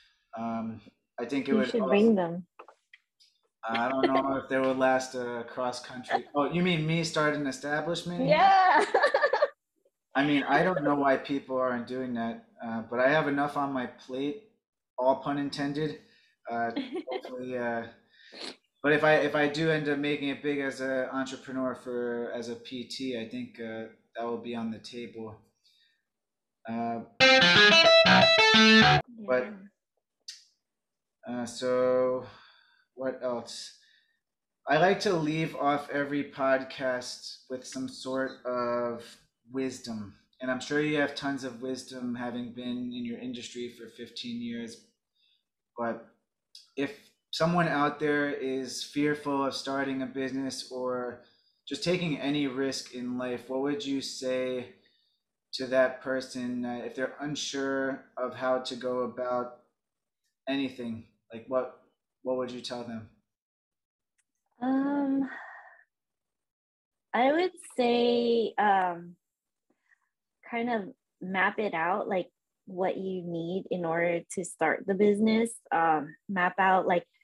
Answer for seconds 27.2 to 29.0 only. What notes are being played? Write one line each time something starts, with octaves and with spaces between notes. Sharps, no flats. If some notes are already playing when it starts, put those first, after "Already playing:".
C4
F3
G#3
E4
E5
B1
E5
A4
A3
D2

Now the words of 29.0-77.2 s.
yeah. But uh, so, what else? I like to leave off every podcast with some sort of wisdom and I'm sure you have tons of wisdom having been in your industry for 15 years. But if someone out there is fearful of starting a business or just taking any risk in life, what would you say to that person uh, if they're unsure of how to go about anything? Like what what would you tell them? Um I would say um kind of map it out like what you need in order to start the business um, map out like